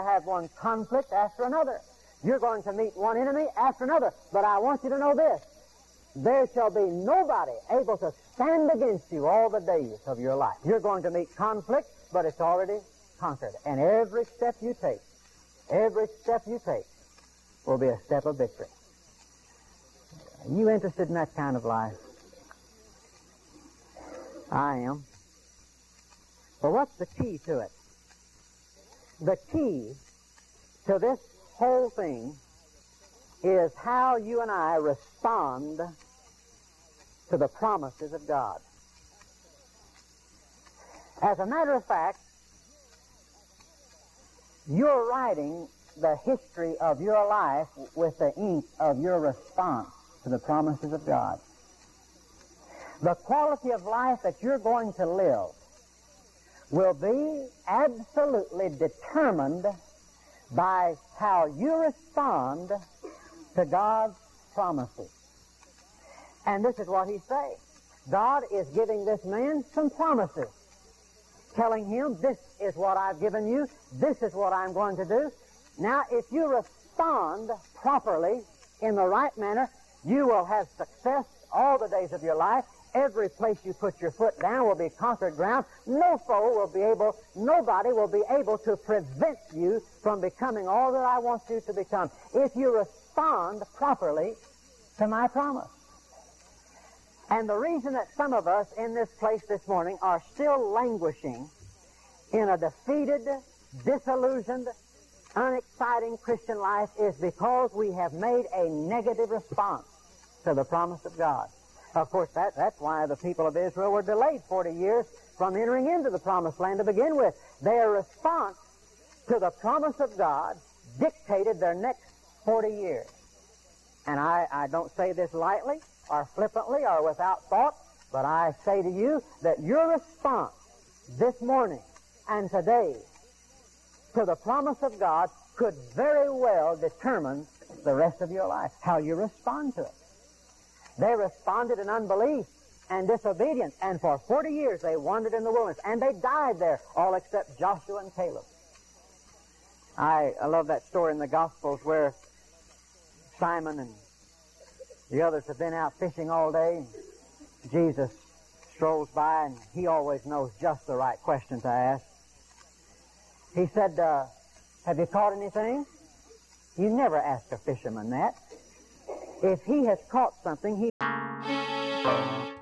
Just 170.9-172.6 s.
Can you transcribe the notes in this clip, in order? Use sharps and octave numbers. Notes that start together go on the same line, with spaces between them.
C#3 A3 A#3
C#4 A4
A2 C3 C5 D5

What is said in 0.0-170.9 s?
have one conflict after another. You're going to meet one enemy after another. But I want you to know this. There shall be nobody able to stand against you all the days of your life. You're going to meet conflict, but it's already conquered. And every step you take, every step you take will be a step of victory. Are you interested in that kind of life? I am. But what's the key to it? The key to this whole thing is how you and I respond to the promises of God. As a matter of fact, you're writing the history of your life with the ink of your response to the promises of God. The quality of life that you're going to live will be absolutely determined by how you respond to God's promises. And this is what he's saying. God is giving this man some promises, telling him, this is what I've given you, this is what I'm going to do. Now, if you respond properly in the right manner, you will have success all the days of your life Every place you put your foot down will be conquered ground. No foe will be able, nobody will be able to prevent you from becoming all that I want you to become if you respond properly to my promise. And the reason that some of us in this place this morning are still languishing in a defeated, disillusioned, unexciting Christian life is because we have made a negative response to the promise of God. Of course, that, that's why the people of Israel were delayed 40 years from entering into the promised land to begin with. Their response to the promise of God dictated their next 40 years. And I, I don't say this lightly or flippantly or without thought, but I say to you that your response this morning and today to the promise of God could very well determine the rest of your life, how you respond to it. They responded in unbelief and disobedience. And for 40 years they wandered in the wilderness, and they died there, all except Joshua and Caleb. I, I love that story in the Gospels where Simon and the others have been out fishing all day. Jesus strolls by, and he always knows just the right question to ask. He said, uh, Have you caught anything? You never ask a fisherman that. If he has caught something, he